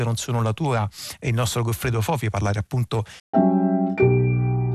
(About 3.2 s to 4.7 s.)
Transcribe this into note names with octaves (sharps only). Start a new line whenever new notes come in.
F#3 G3 C#4 E5 G5
B1 G4 D7